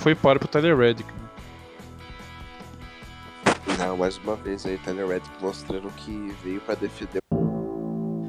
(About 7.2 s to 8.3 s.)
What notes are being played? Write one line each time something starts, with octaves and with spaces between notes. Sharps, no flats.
A1